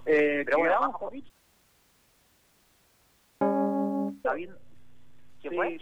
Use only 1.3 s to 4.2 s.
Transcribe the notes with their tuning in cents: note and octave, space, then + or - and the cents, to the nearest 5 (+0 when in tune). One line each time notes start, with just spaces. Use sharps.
G3 +45 C#4 +0